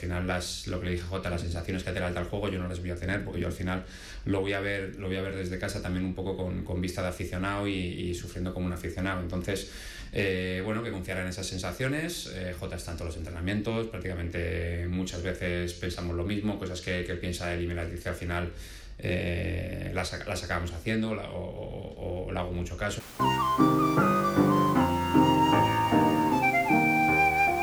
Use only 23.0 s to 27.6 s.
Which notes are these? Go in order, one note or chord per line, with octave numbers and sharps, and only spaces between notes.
C2 A#5 C6
D6
C6
C3 D#3 D6
D#6
D6
G1 F6
D#6
D6
G2 D3 F3
C6
F2 A#5 C6
C3 D#3
A1
G2 D#3 A#3 D#4
C3 A5
G5
F5
A5
D#3 A#3 G5
D#2
F4